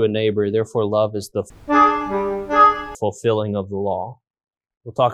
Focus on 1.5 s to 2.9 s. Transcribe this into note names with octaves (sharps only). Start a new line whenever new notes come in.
D4 G#4
G3
D4 G#4